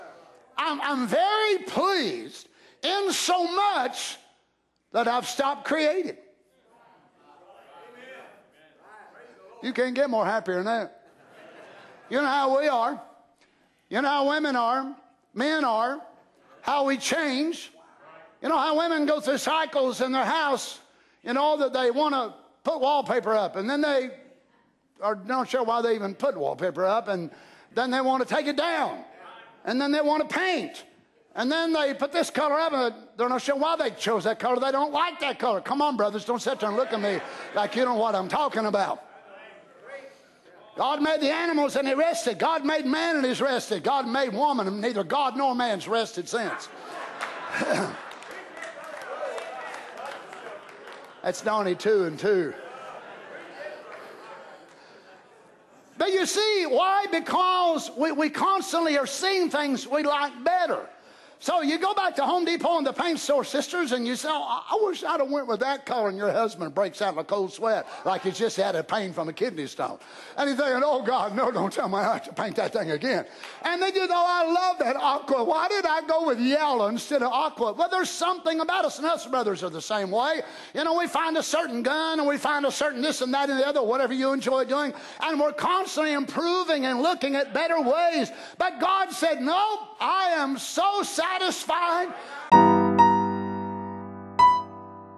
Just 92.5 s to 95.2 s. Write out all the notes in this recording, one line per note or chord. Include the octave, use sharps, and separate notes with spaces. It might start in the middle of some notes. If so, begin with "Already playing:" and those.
G2 E3 G3 B3 A#5
A#5
B5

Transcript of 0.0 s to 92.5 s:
I'm, I'm very pleased in so much that I've stopped creating. You can't get more happier than that. You know how we are. You know how women are, men are, how we change. You know how women go through cycles in their house, you know, that they want to put wallpaper up, and then they are not sure why they even put wallpaper up, and then they want to take it down, and then they want to paint. And then they put this color up, and they're not sure why they chose that color. They don't like that color. Come on, brothers, don't sit there and look at me like you don't know what I'm talking about. God made the animals and he rested. God made man and he's rested. God made woman and neither God nor man's rested since. That's Donnie two and two. But you see, why? Because we, we constantly are seeing things we like better. So you go back to Home Depot and the paint store, sisters, and you say, oh, I wish I'd have went with that color, and your husband breaks out in a cold sweat like he's just had a pain from a kidney stone. And he's thinking, oh God, no, don't tell me I have to paint that thing again. And they just, oh, I love that aqua. Why did I go with yellow instead of aqua? Well, there's something about us, and us brothers are the same way. You know, we find a certain gun, and we find a certain this and that and the other, whatever you enjoy doing, and we're constantly improving and looking at better ways. But God said, no, I am so sad satisfied.